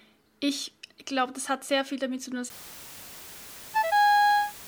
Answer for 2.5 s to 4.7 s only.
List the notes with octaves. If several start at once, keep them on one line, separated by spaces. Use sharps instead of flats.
A5
E5
G#5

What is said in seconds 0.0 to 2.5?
ich glaube, das hat sehr viel damit zu tun, dass